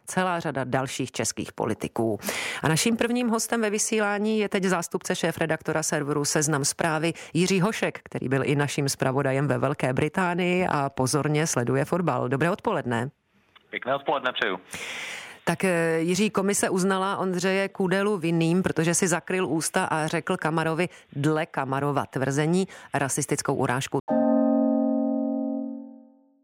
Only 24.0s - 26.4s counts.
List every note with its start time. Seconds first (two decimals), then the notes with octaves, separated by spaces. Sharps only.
24.08 A#3 C#4 C5 D#5 G5 A5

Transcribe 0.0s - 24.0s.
celá řada dalších českých politiků. A naším prvním hostem ve vysílání je teď zástupce šéf redaktora serveru Seznam zprávy Jiří Hošek, který byl i naším zpravodajem ve Velké Británii a pozorně sleduje fotbal. Dobré odpoledne. Pěkné odpoledne přeju. Tak eh, Jiří komise uznala Ondřeje Kudelu vinným, protože si zakryl ústa a řekl Kamarovi dle Kamarova tvrzení rasistickou urážku.